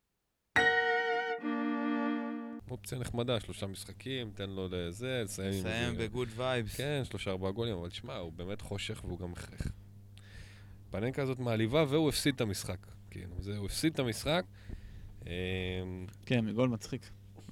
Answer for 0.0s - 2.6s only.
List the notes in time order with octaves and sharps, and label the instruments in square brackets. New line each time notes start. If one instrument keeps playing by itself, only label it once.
[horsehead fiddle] A#4 F#5 [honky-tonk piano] A#6
[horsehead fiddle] A#3 D4